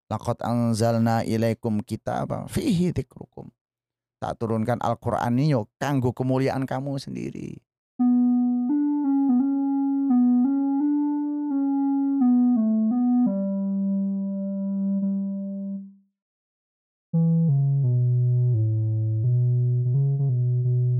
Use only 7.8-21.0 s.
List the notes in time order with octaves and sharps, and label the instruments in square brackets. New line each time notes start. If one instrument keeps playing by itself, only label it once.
[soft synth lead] B3
D4
C#4
B3
C#4
B3
C#4
D4
C#4
B3
A3
B3
G3
G3
E3
C#3
B2
A2
B2
B2
C#3
C#3
B2
B2